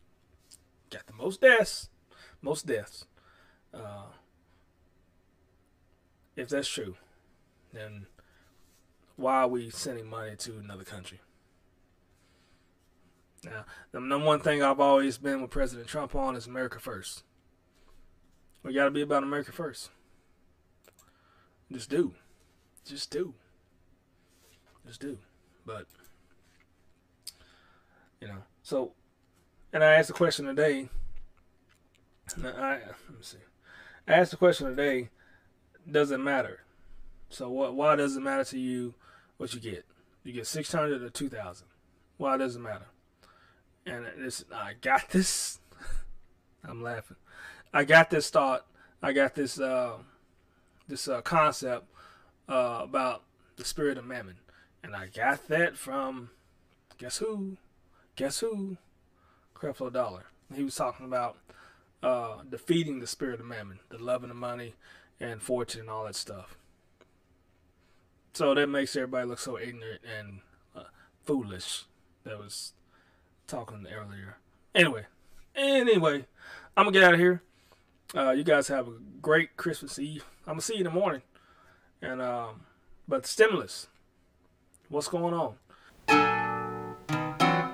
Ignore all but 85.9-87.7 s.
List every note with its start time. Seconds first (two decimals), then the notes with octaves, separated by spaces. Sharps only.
86.08 A#2 F#3 D4 A4 G#5 A5
87.09 B2 D#3
87.40 E3 F#3 C4 D4 F4 F#5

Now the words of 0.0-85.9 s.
got the most deaths, most deaths. Uh, if that's true, then why are we sending money to another country? Now, the number one thing I've always been with President Trump on is America first. We got to be about America first. Just do. Just do. Just do. But, you know, so, and I asked the question today. I, let me see. I asked the question today, does it matter? So what? Why does it matter to you what you get? You get six hundred or two thousand. Why does it matter? And this, I got this. I'm laughing. I got this thought. I got this uh, this uh, concept uh, about the spirit of mammon, and I got that from guess who? Guess who? Creflo Dollar. He was talking about uh, defeating the spirit of mammon, the love of money and fortune and all that stuff. So that makes everybody look so ignorant and uh, foolish. That was talking earlier. Anyway, anyway, I'm gonna get out of here. Uh, you guys have a great Christmas Eve. I'm gonna see you in the morning. And um, but stimulus, what's going on?